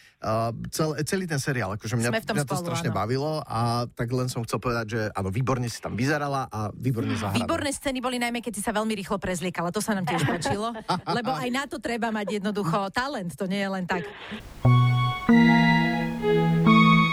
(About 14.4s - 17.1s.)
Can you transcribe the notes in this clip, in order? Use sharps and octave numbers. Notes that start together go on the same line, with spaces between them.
B2 F#5 C#6
E3 A#3 F5 G#5 A#5 B6
E3 G#4
A3 C#6 D#6 C#7